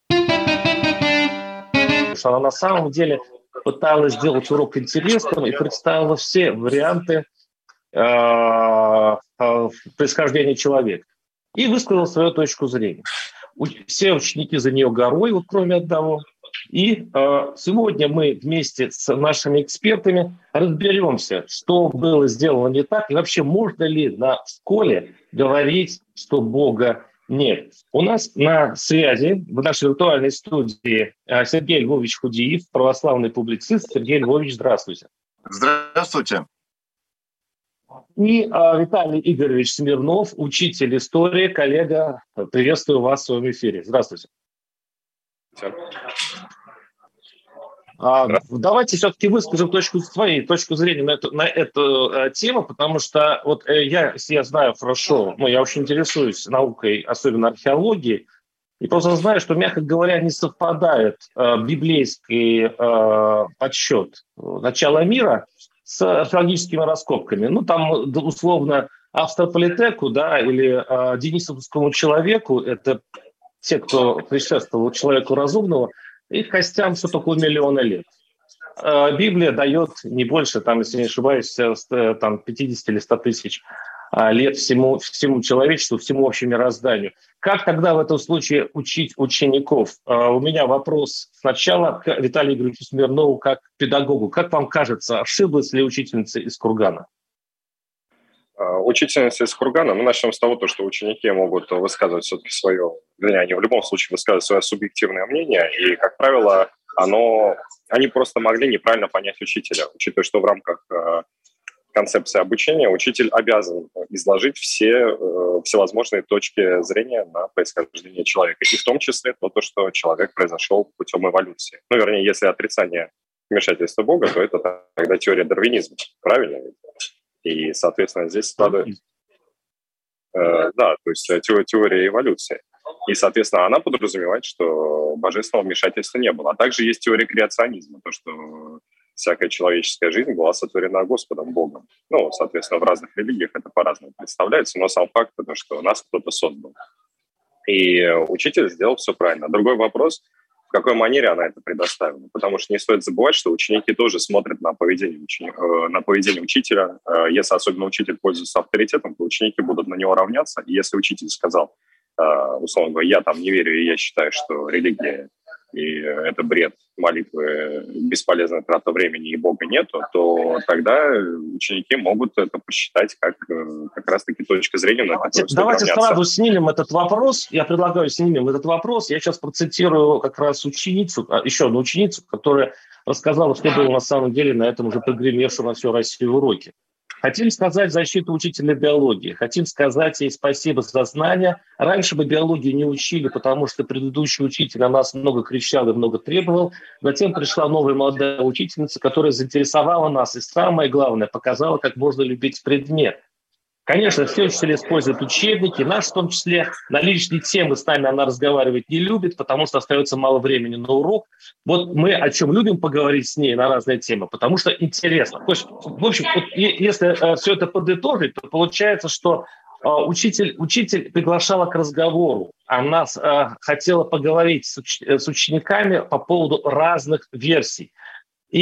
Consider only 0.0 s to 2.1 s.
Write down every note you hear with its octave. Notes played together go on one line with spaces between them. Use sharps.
F4
G3 E4
D#4
E4
D#4
D4
G#3 C#4
D4